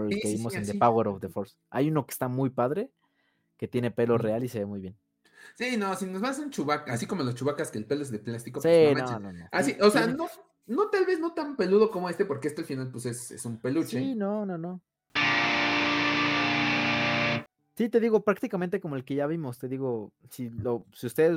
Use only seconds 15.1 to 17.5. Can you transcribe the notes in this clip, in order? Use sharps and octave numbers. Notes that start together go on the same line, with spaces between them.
A#2 D3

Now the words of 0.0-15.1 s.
el que vimos en The Power of the Force. Hay uno que está muy padre, que tiene pelo real y se ve muy bien. Sí, no, si nos vas a un chubaca, así como los chubacas que el pelo es de plástico, pues sí, no, no, no, Así, o sea, no, no tal vez no tan peludo como este, porque este al final pues es, es un peluche. Sí, no, no, no.